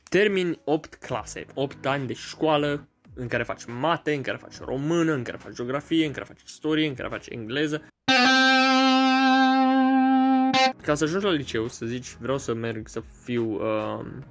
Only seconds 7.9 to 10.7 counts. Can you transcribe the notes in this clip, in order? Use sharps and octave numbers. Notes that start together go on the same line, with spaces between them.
C4
B3
C4
C4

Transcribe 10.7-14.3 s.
Ca să ajungi la liceu, să zici, vreau să merg să fiu... Uh,